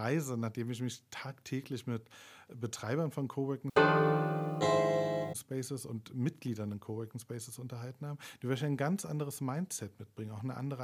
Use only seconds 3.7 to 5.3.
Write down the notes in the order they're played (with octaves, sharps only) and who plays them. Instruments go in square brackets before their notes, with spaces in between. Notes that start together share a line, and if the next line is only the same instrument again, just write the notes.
[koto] D#3 F3 D4 [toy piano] G4 A4 C#5
[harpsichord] G#2 E4 C5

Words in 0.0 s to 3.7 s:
Reise, nachdem ich mich tagtäglich mit Betreibern von Coworking